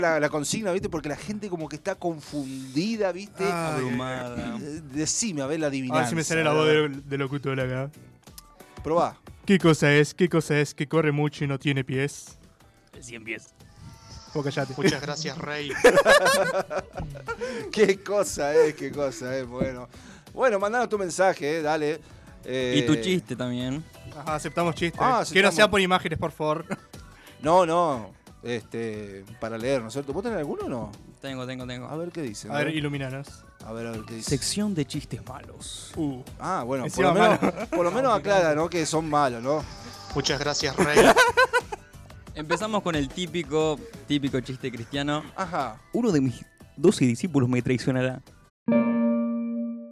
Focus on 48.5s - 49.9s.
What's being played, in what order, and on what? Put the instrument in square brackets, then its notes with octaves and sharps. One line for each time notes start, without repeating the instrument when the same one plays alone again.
[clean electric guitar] A#3 D5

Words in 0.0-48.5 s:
la, la consigna, ¿viste? Porque la gente como que está confundida, ¿viste? Ah, Abrumada. Decime, a ver la A adivinanza. ver si me sale la voz de, de locutor acá. Probá. ¿Qué cosa es? ¿Qué cosa es que corre mucho y no tiene pies? 100 pies. Callate. Muchas gracias, Rey. qué cosa es, qué cosa es. Bueno, bueno mandanos tu mensaje, eh, dale. Eh, Y tu chiste también. Ajá, aceptamos chistes. Ah, Que no aceptamos. sea por imágenes, por favor. No, no. Este, para leer, ¿no es cierto? ¿Vos tenés alguno o no? Tengo, tengo, tengo. A ver qué dice. A ver, iluminanos. A ver, a ver qué dice. Sección de chistes malos. Uh. Ah, bueno, por lo, menos, por lo menos aclara, ¿no? Que son malos, ¿no? Muchas gracias, Rey. Empezamos con el típico, típico chiste cristiano. Ajá. Uno de mis doce discípulos me traicionará.